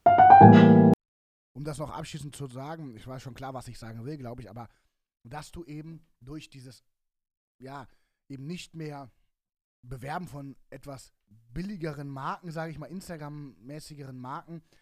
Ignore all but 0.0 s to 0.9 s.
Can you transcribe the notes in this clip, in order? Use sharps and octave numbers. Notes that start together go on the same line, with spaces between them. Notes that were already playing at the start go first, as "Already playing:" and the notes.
F5
F#5
G5
A2 E3 G3 A#3 G#5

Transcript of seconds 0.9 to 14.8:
Um das noch abschließend zu sagen, ich weiß schon klar, was ich sagen will, glaube ich, aber dass du eben durch dieses, ja, eben nicht mehr Bewerben von etwas billigeren Marken, sage ich mal, Instagram-mäßigeren Marken,